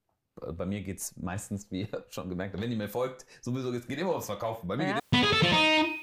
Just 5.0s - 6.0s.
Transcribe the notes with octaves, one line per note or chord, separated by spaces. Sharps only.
B3
G#4
A4
F3
D#4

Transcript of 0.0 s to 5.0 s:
bei mir geht's meistens, wie ihr schon gemerkt habt, wenn ihr mir folgt, sowieso, es geht immer ums Verkaufen, bei mir geht Ja.